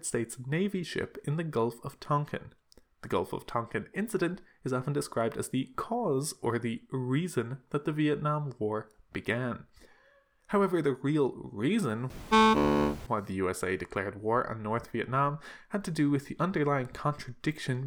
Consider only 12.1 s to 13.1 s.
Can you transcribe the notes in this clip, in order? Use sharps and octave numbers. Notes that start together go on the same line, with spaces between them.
A3
D2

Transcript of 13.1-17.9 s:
why the USA declared war on North Vietnam had to do with the underlying contradiction